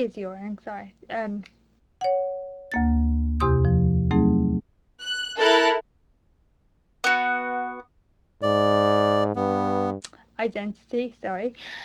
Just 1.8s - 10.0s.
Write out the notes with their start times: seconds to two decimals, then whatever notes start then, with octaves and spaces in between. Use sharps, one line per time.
2.01 C#5 F#5
2.72 D2 A#3 A6
3.40 E2 C3 G4 C6 D#6 G6
3.65 F3
4.11 F#3 A3 C4 D#4 G#4
5.03 F#6
5.38 E4 A4 A#4 A5 F#6
7.04 B3 F#4
8.43 G#2 D5
9.36 G2 B3